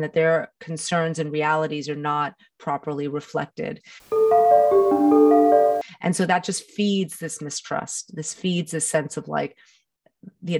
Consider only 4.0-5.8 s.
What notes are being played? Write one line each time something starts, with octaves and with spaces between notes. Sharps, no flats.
A4
F5
D5
G4
D4
A4
F5
D5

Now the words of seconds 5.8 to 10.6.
And so that just feeds this mistrust. This feeds a sense of like, you